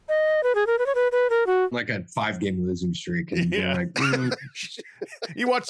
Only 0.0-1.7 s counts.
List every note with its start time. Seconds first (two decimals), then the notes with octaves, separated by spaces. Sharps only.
0.09 D#5
0.43 B4
0.55 G#4
0.67 A#4
0.79 B4
0.86 C#5
0.95 B4
1.12 B4
1.30 A#4
1.47 F#4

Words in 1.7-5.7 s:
like a five game losing streak. And they're Yeah. like, mm, you watch